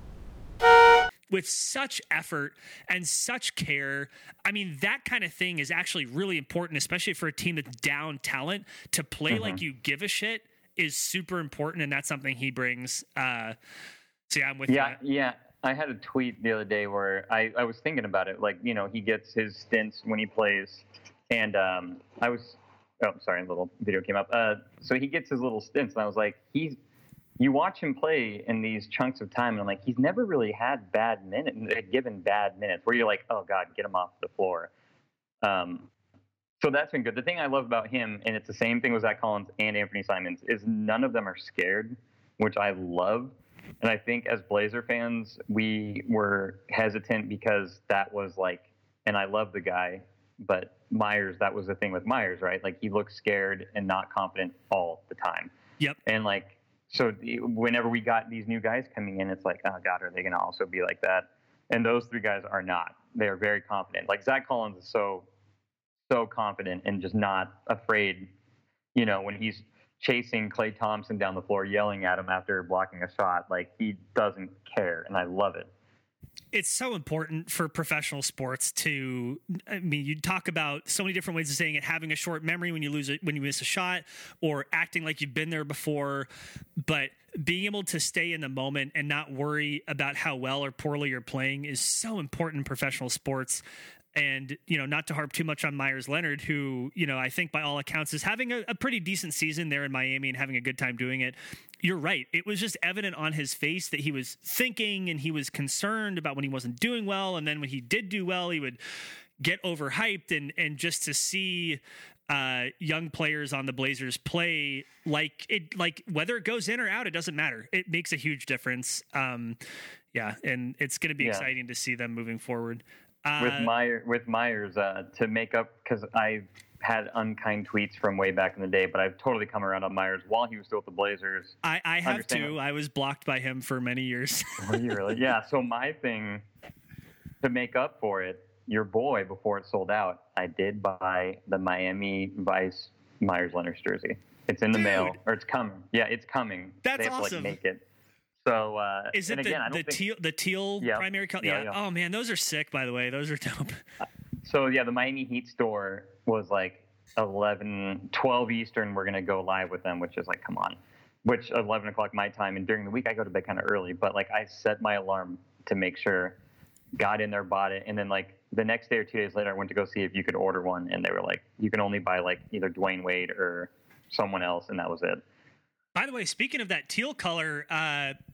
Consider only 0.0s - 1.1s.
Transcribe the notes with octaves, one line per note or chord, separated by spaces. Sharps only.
A#4 F#5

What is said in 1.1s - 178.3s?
with such effort and such care. I mean, that kind of thing is actually really important, especially for a team that's down talent. To play mm-hmm. like you give a shit is super important, and that's something he brings. Uh, so yeah, I'm with yeah, you. Yeah, I had a tweet the other day where I, I was thinking about it. Like, you know, he gets his stints when he plays, and um, I was oh sorry, a little video came up. Uh, so he gets his little stints, and I was like, he's you watch him play in these chunks of time, and I'm like, he's never really had bad minutes, given bad minutes where you're like, oh God, get him off the floor. Um, so that's been good. The thing I love about him, and it's the same thing with Zach Collins and Anthony Simons, is none of them are scared, which I love. And I think as Blazer fans, we were hesitant because that was like, and I love the guy, but Meyers, that was the thing with Meyers, right? Like he looks scared and not confident all the time. Yep. And like so whenever we got these new guys coming in, it's like, oh God, are they going to also be like that? And those three guys are not. They are very confident. Like Zach Collins is so, so confident and just not afraid. You know, when he's chasing Klay Thompson down the floor, yelling at him after blocking a shot, like he doesn't care, and I love it it's so important for professional sports to i mean you talk about so many different ways of saying it having a short memory when you lose it when you miss a shot or acting like you've been there before but being able to stay in the moment and not worry about how well or poorly you're playing is so important in professional sports and you know not to harp too much on Meyers Leonard, who you know I think by all accounts is having a, a, pretty decent season there in Miami and having a good time doing it. You're right; it was just evident on his face that he was thinking and he was concerned about when he wasn't doing well, and then when he did do well, he would get overhyped and and just to see uh, young players on the Blazers play like it like whether it goes in or out, it doesn't matter. It makes a huge difference. Um, yeah, and it's going to be yeah. exciting to see them moving forward. Uh, with Meyer, with Meyers uh, to make up because I had unkind tweets from way back in the day, but I've totally come around on Meyers while he was still with the Blazers. I, I have too. I was blocked by him for many years. You really? Yeah. So my thing to make up for it, your boy before it sold out, I did buy the Miami Vice Meyers Leonard jersey. It's in the Dude. mail, or it's coming. Yeah, it's coming. That's they have awesome. To, like, make it. So uh, is it again, the, the think, teal the teal yeah, primary color? Yeah, yeah, Oh man, those are sick. By the way, those are dope. So yeah, the Miami Heat store was like 11, 12 Eastern. We're gonna go live with them, which is like, come on. Which 11 o'clock my time, and during the week I go to bed kind of early. But like I set my alarm to make sure, got in there, bought it, and then like the next day or two days later, I went to go see if you could order one, and they were like, you can only buy like either Dwyane Wade or someone else, and that was it. By the way, speaking of that teal color, uh,